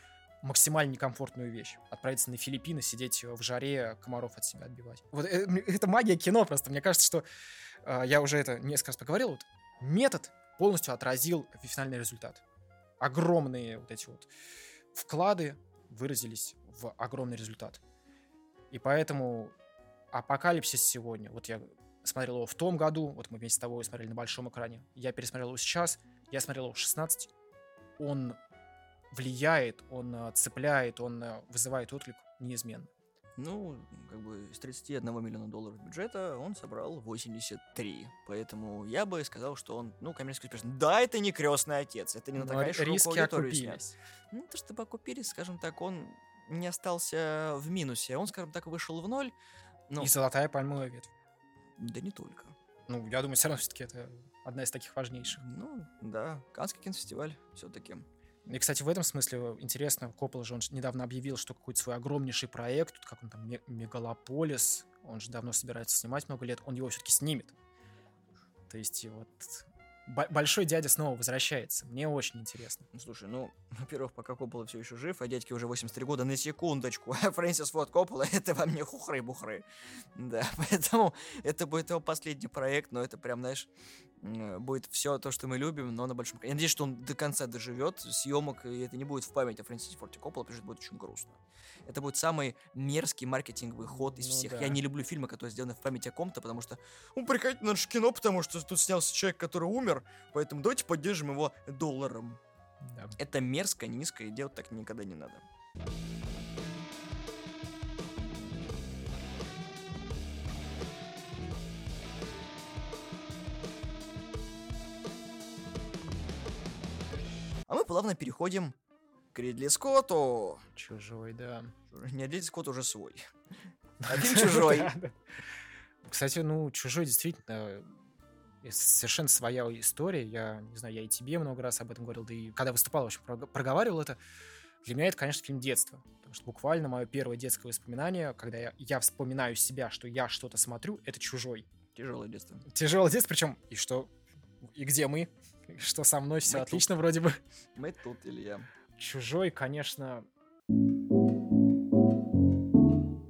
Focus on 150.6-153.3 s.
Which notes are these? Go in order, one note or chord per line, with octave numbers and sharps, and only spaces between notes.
A1
A2 G3 B3
A1
A2 G3 B3
F#1
E2 D3 A3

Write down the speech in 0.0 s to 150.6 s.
максимально некомфортную вещь. Отправиться на Филиппины, сидеть в жаре, комаров от себя отбивать. Вот это, это магия кино просто. Мне кажется, что э, я уже это несколько раз поговорил. Вот, метод полностью отразил финальный результат. Огромные вот эти вот вклады выразились в огромный результат. И поэтому Апокалипсис сегодня, вот я смотрел его в том году, вот мы вместе с тобой смотрели на большом экране, я пересмотрел его сейчас, я смотрел его в 16, он влияет, он э, цепляет, он э, вызывает отклик неизменно. Ну, как бы с 31 миллиона долларов бюджета он собрал 83. Поэтому я бы сказал, что он, ну, коммерчески успешный. Да, это не крестный отец, это не на такая широкую риски аудиторию снят. Ну, то, чтобы окупились, скажем так, он не остался в минусе. Он, скажем так, вышел в ноль. Ну, И золотая пальмовая ветвь. да не только. Ну, я думаю, все равно все-таки это одна из таких важнейших. Ну, да, Канский кинофестиваль все-таки. И, кстати, в этом смысле интересно, Коппола же он ж недавно объявил, что какой-то свой огромнейший проект, тут как он там, Ме- Мегалополис, он же давно собирается снимать много лет, он его все-таки снимет. То есть вот большой дядя снова возвращается. Мне очень интересно. Ну, слушай, ну, во-первых, пока Коппола все еще жив, а дядьке уже 83 года, на секундочку, а Фрэнсис Форд Коппола, это во мне хухры-бухры. Да, поэтому это будет его последний проект, но это прям, знаешь, будет все то, что мы любим, но на большом... Я надеюсь, что он до конца доживет съемок, и это не будет в память о Фрэнсисе Форте Коппола, потому что это будет очень грустно. Это будет самый мерзкий маркетинговый ход из Ну всех. да. Я не люблю фильмы, которые сделаны в память о ком-то, потому что, ну, приходите на наше кино, потому что тут снялся человек, который умер, поэтому давайте поддержим его долларом. Да. Это мерзко, низко, и делать так никогда не надо. А мы плавно переходим к Ридли Скотту. Чужой, да. Не, Ридли Скотт уже свой. Один чужой. Кстати, ну, чужой действительно совершенно своя история. Я не знаю, я и тебе много раз об этом говорил, да и когда выступал, в общем, прог- проговаривал это. Для меня это, конечно, фильм детства. Потому что буквально мое первое детское воспоминание, когда я, я вспоминаю себя, что я что-то смотрю, это чужой. Тяжелое детство. Тяжелое детство, причем и что, и где мы, И что со мной, все Мы отлично вроде бы. Мы тут, Илья. Чужой, конечно,